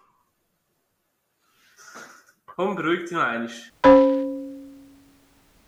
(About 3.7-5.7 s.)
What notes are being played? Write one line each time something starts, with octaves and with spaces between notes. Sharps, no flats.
C#4 C5 B5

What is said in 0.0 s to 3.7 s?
Komm, beruhig dich noch einmal.